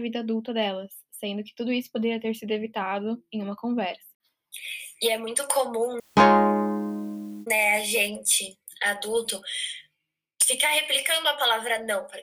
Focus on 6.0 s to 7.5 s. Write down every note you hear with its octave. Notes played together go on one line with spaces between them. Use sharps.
G#3 D#4 F4 C#5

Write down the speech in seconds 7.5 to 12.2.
né, a gente, adulto, ficar replicando a palavra não para